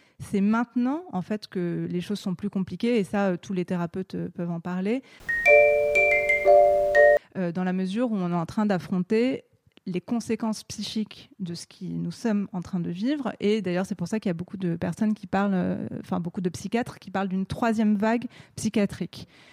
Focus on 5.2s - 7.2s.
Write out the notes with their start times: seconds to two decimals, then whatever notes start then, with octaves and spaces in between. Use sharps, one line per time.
5.29 A#6
5.46 A4 D5 F5 D7
5.95 G4 D5 F5 D7
6.11 C7
6.29 C7
6.45 G4 D5 F5
6.95 A4 D5 F5 A#6